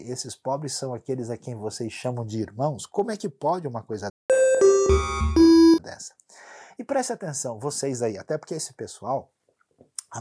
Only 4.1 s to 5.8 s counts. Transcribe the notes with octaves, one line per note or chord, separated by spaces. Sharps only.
C5
G4
D2
E4